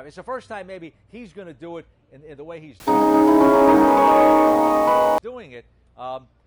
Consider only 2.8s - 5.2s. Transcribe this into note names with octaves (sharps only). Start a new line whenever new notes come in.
C#3 G#3 B3 D#4
D#4
D#4
E4
C#4
D#4
D#3 G#3 B3 D#4
G#4
B4
C#5
D#5
D#3 A#3 D#5
D#5
B4